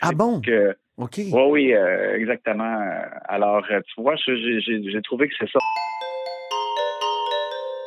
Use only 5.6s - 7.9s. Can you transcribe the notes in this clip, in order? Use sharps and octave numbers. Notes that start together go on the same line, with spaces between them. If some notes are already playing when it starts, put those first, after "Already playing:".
Already playing: A5 B5
F5
C5
F5
G#4 A#5 C6
B4 D5
G#4 A#5 C6
B4 D5
C5